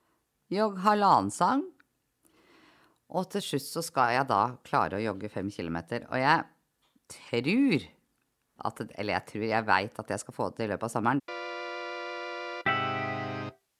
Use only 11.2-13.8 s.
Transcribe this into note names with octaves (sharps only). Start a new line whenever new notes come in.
F4 B4 D5
G#2 C3 D#4 G4 E5 F#5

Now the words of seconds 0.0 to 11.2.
Jogg halvannen sang. Og til slutt så skal jeg da klare å jogge fem kilometer. Og jeg tror at Eller jeg tror, jeg veit at jeg skal få det til i løpet av sommeren.